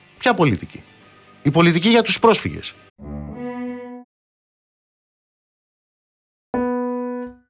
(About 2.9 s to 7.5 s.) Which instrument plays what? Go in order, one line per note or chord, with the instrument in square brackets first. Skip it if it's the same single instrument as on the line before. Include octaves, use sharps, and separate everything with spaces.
[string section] D2
B3
[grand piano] B3